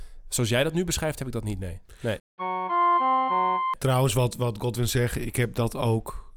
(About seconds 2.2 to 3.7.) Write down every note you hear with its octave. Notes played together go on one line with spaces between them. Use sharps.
F#3 C#6
F4 C6
C4
F#3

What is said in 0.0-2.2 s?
Zoals jij dat nu beschrijft, heb ik dat niet, nee. Nee.